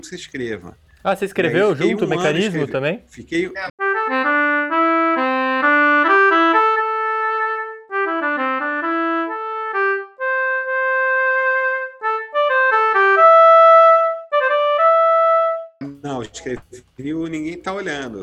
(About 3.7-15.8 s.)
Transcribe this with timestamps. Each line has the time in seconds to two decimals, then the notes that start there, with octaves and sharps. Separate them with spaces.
3.80 G4
3.95 A4
4.10 C4
4.25 D4
4.71 E4
5.17 C4
5.63 D4
6.05 E4
6.09 G4
6.31 E4
6.54 A4
6.77 A4
7.92 G4
8.07 E4
8.22 D4
8.38 C4
8.61 D4
8.83 E4
9.29 A4
9.74 G4
10.20 C5
10.67 C5
12.03 A4
12.35 D5
12.50 C5
12.72 A4
12.95 G4
13.17 E5
14.33 D5
14.41 C5
14.50 D5
14.79 E5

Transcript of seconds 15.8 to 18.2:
Não, escrevi o Ninguém Tá Olhando,